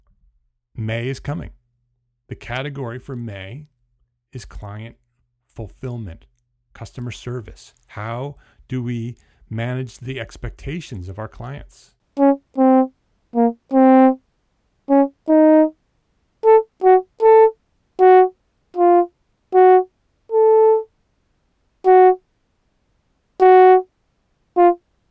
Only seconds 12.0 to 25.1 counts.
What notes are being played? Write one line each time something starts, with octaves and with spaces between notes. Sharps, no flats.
C#4
C4
A#3
C4
C#4
D#4
A4
F#4
A4
F#4
F4
F#4
A4
F#4
F#4
F4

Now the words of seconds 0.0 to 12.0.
May is coming. The category for May is client fulfillment, customer service. How do we manage the expectations of our clients?